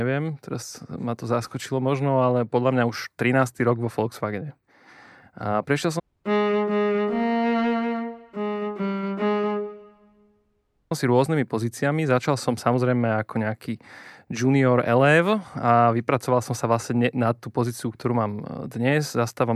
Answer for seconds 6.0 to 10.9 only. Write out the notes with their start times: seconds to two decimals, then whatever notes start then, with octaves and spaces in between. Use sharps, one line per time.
6.27 G#3
6.69 G#3
7.10 A#3
8.35 G#3
8.77 G3
9.18 G#3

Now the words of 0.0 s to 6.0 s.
neviem, teraz ma to zaskočilo možno, ale podľa mňa už 13. rok vo Volkswagene. A prešiel som